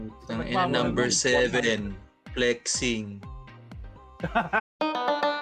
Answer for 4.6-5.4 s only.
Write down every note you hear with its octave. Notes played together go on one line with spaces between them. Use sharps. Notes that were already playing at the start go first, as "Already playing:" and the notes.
D#4
B3
D4
D4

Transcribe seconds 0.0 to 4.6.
number ng 7, flexing.